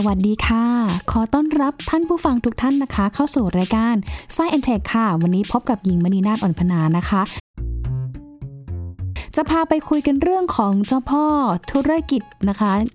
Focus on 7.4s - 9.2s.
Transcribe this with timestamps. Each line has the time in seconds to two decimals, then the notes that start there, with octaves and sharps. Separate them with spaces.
7.58 A#1
7.84 C3
8.14 D4
8.41 C#3
8.68 F2
8.99 F#2